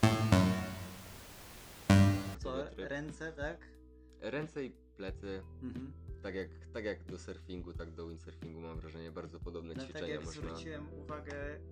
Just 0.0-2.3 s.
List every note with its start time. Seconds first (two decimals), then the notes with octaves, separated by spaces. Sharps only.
0.03 A2
0.32 F#2
1.90 G2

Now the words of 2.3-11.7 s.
co, tryb. ręce, tak? Ręce i plecy, mhm. tak, jak, tak jak do surfingu, tak do windsurfingu mam wrażenie, bardzo podobne no, ćwiczenia tak jak można... zwróciłem uwagę,